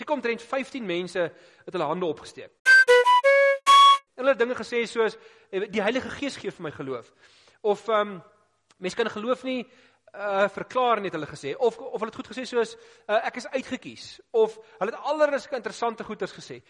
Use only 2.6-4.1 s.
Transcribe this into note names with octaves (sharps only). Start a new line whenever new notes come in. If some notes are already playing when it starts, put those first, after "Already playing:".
G6
B4
B5
C#5
C#6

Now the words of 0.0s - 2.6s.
Sy kom trend 15 mense het hulle hande opgesteek.